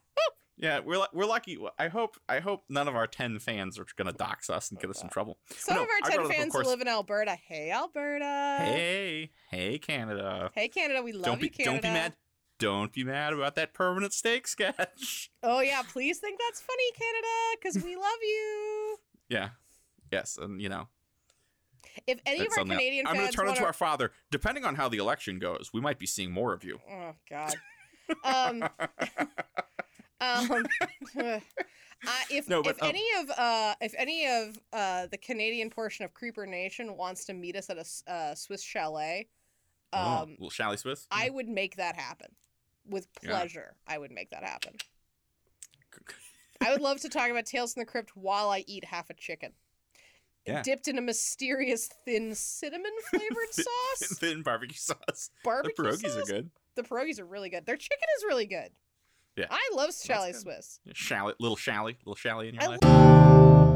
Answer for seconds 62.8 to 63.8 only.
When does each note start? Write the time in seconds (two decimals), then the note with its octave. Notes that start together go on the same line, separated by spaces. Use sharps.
62.82 D#2 C3 D4